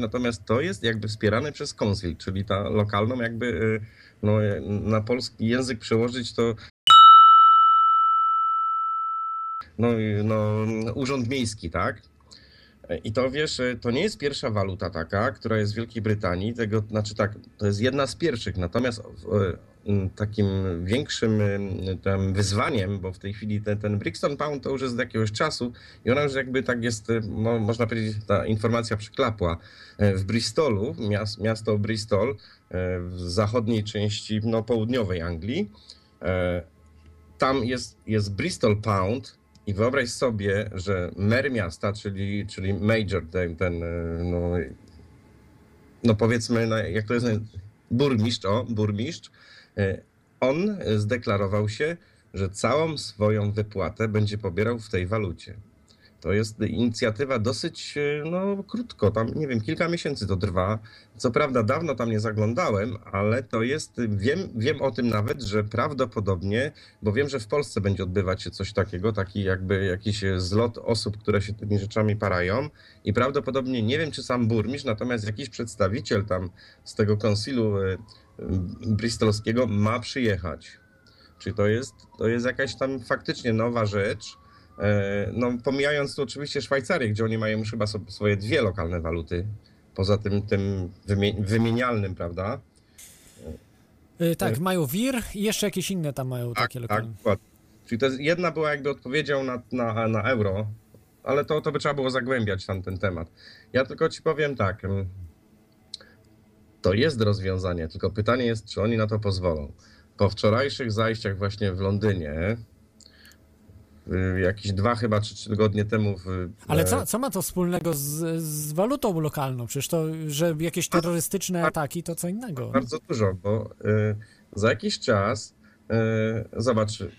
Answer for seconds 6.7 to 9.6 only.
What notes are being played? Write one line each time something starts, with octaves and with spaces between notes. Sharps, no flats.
E6 F#7